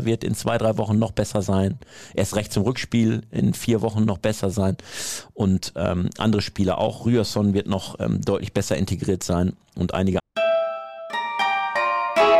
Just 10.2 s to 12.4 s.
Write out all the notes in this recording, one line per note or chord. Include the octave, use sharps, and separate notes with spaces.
E5 G5
D5 A#5
G5 A#5 D6
F4 D5 A#5
E4 F#4 G#4 E5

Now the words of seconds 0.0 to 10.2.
wird in zwei, drei Wochen noch besser sein. Erst recht zum Rückspiel in vier Wochen noch besser sein. Und ähm, andere Spieler auch. Ryerson wird noch ähm, deutlich besser integriert sein. Und einige